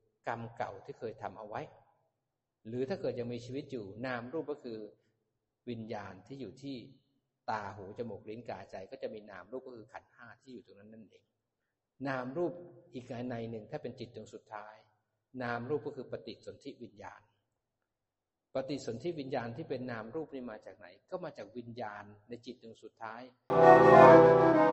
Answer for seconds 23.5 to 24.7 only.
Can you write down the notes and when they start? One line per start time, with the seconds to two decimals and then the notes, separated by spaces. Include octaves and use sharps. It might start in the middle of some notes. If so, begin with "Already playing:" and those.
Already playing: D2 C3 E3
23.61 F#4
23.81 F#4
23.91 F4
24.00 D#4
24.06 E4
24.21 E4
24.36 E4
24.51 C#3 E3 G#3 D#4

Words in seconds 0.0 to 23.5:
กรรมเก่าที่เคยทำเอาไว้หรือถ้าเกิดยังมีชีวิตอยู่ นามรูปก็คือวิญญาณที่อยู่ที่ตาหูจมูกลิ้นกายใจ ก็จะมีนามรูปก็คือขันห้าที่อยู่ตรงนั้นนั่นเองนามรูปอีกในหนึ่งถ้าเป็นจิตดวงสุดท้ายนามรูปก็คือปฏิสนธิวิญญาณปฏิสนธิวิญญาณที่เป็นนามรูปนี่มาจากไหน ก็มาจากวิญญาณในจิตดวงสุดท้าย